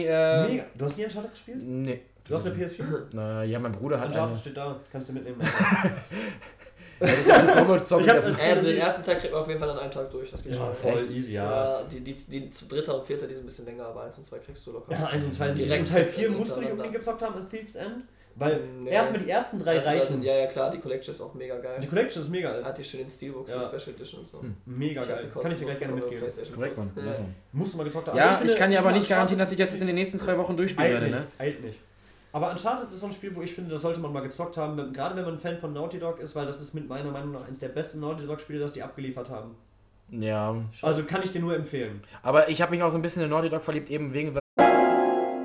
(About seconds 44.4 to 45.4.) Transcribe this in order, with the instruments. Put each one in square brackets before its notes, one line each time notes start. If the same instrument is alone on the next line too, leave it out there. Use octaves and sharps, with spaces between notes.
[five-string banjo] A#3 D4 E5 [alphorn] C4 [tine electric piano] F4 F#4 [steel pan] F5 G#5